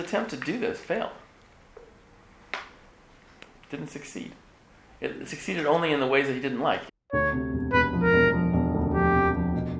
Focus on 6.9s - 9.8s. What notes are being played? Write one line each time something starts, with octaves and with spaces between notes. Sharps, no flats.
D2 C#5
C3
E1
E1 B4
F3
A#4
E1
F3
E1
D2
F3 G4
C3
F3
B2